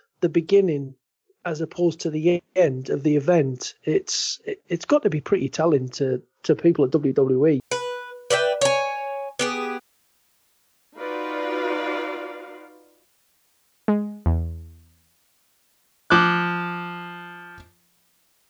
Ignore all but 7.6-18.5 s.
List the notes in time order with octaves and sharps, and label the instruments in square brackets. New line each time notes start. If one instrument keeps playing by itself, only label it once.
[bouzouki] B4
B4 D5 E5 G5
C#5 G#5
B3 G4 G#4
[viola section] D#4 F4 F#4 B4 D5 F5
[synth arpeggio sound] G#3
E2
[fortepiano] F3 D6 F#6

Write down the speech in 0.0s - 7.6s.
the beginning, as opposed to the end of the event, it's it, has got to be pretty telling to to people at WWE.